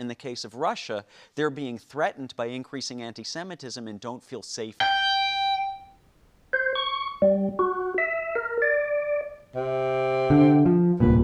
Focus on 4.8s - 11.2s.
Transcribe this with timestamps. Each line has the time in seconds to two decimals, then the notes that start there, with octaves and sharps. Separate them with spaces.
4.81 G5
6.53 C5
6.75 C#6
7.22 G3
7.59 F#4
7.98 E5
8.36 A#4
8.62 D5
9.55 C3
10.30 D3
10.66 F3
11.00 D1 C2 A#2 B4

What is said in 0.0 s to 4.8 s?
in the case of Russia, they're being threatened by increasing anti Semitism and don't feel safe